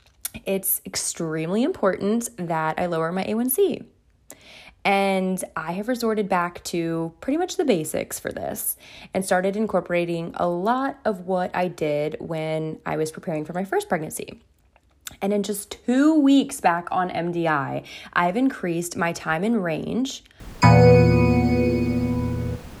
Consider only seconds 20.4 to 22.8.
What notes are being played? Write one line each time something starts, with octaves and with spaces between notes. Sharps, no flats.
E2 A#2 B3 B4 C#7 D#7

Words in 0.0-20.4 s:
it's extremely important that I lower my A1C. And I have resorted back to pretty much the basics for this and started incorporating a lot of what I did when I was preparing for my first pregnancy. And in just two weeks back on MDI, I've increased my time in range